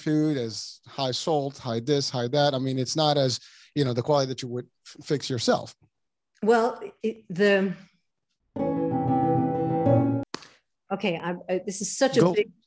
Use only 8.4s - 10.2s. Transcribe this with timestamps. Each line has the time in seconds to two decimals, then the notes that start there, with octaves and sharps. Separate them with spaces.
8.56 D4
8.59 E3 C#4
8.76 E3
8.91 C3
9.08 C3
9.23 E3
9.38 C3
9.55 E3
9.70 C3
9.85 A#2 C#4
10.01 A#2